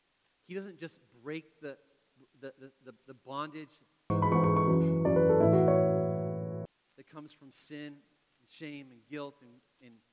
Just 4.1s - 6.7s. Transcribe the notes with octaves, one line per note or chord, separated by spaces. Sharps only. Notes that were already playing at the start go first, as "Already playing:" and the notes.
Already playing: G#2 E3 C#6
B5
G#2 E3 C#6
C#6
C#6
F#2 E3
F#2 E3 D5
B4
A4
A2 E3 E4
F#4
C#5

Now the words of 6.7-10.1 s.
that comes from sin and shame and guilt and, and